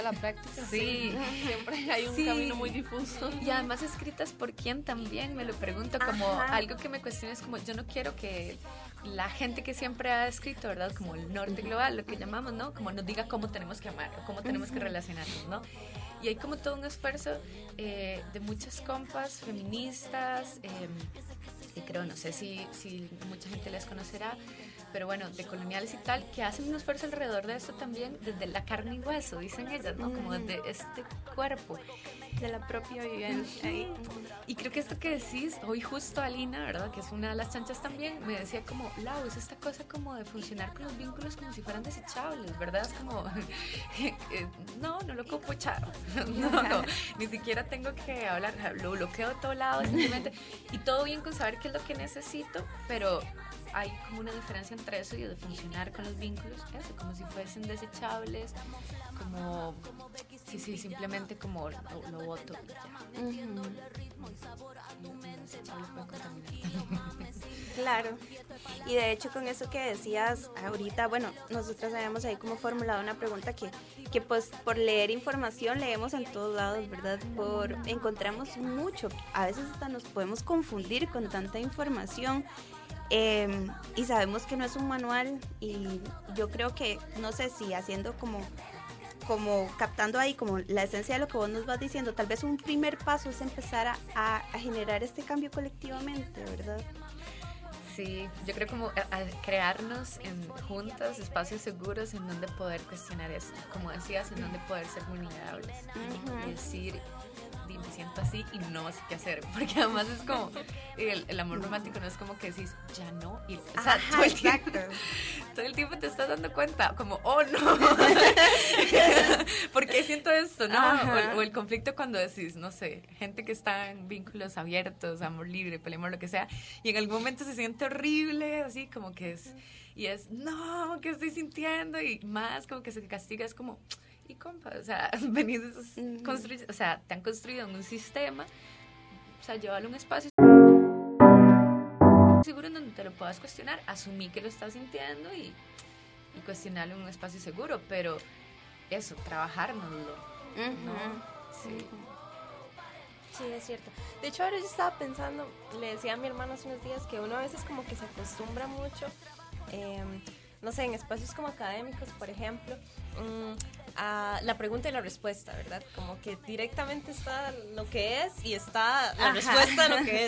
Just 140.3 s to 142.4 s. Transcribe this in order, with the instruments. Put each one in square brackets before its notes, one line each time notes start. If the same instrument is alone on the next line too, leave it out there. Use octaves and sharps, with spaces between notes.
[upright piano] C#3 F#3 A#3
B2 G3 B3 D4
G2 E3 G3 B3 D4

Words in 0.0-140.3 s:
de la práctica. Sí, siempre hay un sí. camino muy difuso. Y además escritas por quién también, me lo pregunto, como Ajá. algo que me cuestiona es como yo no quiero que la gente que siempre ha escrito, ¿verdad? Como el norte global, lo que llamamos, ¿no? Como nos diga cómo tenemos que amar o cómo tenemos que relacionarnos, ¿no? Y hay como todo un esfuerzo eh, de muchas compas feministas, eh, y creo, no sé si, si mucha gente les conocerá, pero bueno, de coloniales y tal, que hacen un esfuerzo alrededor de esto también, desde la carne y hueso, dicen ellas, ¿no? Como desde este cuerpo. De la propia vivencia. Y creo que esto que decís, hoy justo Alina, ¿verdad? Que es una de las chanchas también, me decía como, Lau, es esta cosa como de funcionar con los vínculos como si fueran desechables, ¿verdad? Es como, eh, no, no lo ocupo chao. No, no, ni siquiera tengo que hablar, lo bloqueo de todo lado, simplemente. Y todo bien con saber qué es lo que necesito, pero hay como una diferencia entre eso y de funcionar con los vínculos, eso, como si fuesen desechables, como, sí, sí, simplemente como lo, lo voto y ya. Claro. Y de hecho con eso que decías ahorita, bueno, nosotros habíamos ahí como formulado una pregunta que, que pues por leer información leemos en todos lados, ¿verdad? Por encontramos mucho. A veces hasta nos podemos confundir con tanta información Em, y sabemos que no es un manual y yo creo que, no sé si haciendo como, como captando ahí como la esencia de lo que vos nos vas diciendo, tal vez un primer paso es empezar a, a, generar este cambio colectivamente, ¿verdad? Sí, yo creo como a, crearnos en juntas espacios seguros en donde poder cuestionar eso, como decías, en donde poder ser vulnerables y decir, me siento así y no sé qué hacer. Porque además es como, el, amor romántico no es como que decís, ya no. Y, o sea, todo, el tiempo, todo el tiempo te estás dando cuenta, como, oh no, ¿por qué siento esto? ¿no? O, el conflicto cuando decís, no sé, gente que está en vínculos abiertos, amor libre, peleamor, lo que sea, y en algún momento se siente horrible, así como que es, y es, no, ¿qué estoy sintiendo? Y más como que se castiga, es como y compa, o sea, venís, o sea, te han construido un sistema, o sea, llévalo a un espacio